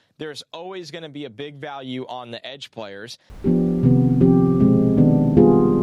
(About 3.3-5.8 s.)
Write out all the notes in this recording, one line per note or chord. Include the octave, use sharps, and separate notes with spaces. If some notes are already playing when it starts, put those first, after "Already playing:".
F3 B3 D4 G4
C3 D#3 B3
F3 C4 G4
B2 G#3 C4
D#3 B3 D4
G3 B3 F4 G#4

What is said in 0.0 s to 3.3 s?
There's always going to be a big value on the edge players.